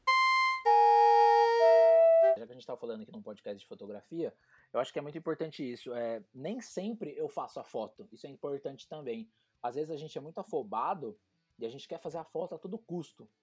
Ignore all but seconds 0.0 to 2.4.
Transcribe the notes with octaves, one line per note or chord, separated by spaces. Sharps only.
C6
A#4 G#5
E5
G4